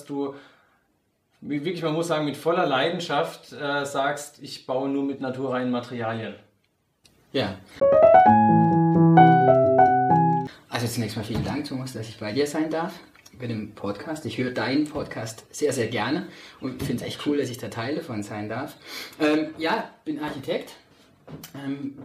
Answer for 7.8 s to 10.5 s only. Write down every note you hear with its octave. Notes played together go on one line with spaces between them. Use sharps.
C#5
D#5
E5
F#5
A2 G#5
E3
E3
E3
C3 F#5
C3
E5
C3
F#5
C3
E3 G#5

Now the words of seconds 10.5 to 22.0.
also zunächst mal vielen Dank, Thomas, dass ich bei dir sein darf bei dem Podcast. Ich höre deinen Podcast sehr, sehr gerne und finde es echt cool, dass ich da Teil davon sein darf. Ähm, ja, bin Architekt, ähm,